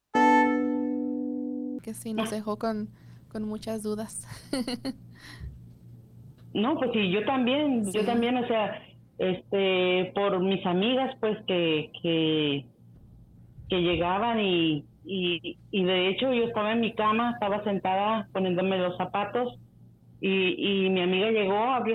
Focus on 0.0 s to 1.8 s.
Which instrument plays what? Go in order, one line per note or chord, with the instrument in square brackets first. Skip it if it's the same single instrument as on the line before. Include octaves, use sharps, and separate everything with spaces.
[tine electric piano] B3 D4 [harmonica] A4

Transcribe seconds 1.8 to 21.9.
que sí, nos dejó con, con muchas dudas. no, pues sí, yo también, yo también, o sea, este por mis amigas pues que que, llegaban y, y, de hecho yo estaba en mi cama estaba sentada poniéndome los zapatos y, y mi amiga llegó abrió